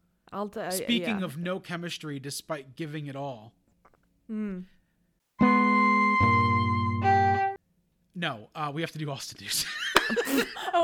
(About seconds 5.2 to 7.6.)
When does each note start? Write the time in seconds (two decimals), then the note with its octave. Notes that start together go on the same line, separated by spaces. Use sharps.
5.41 G#3 B3 C6
6.20 G2 A#2
7.02 G4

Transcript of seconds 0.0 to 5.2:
I'll tell. Speaking yeah. of no chemistry despite giving it all. Hmm.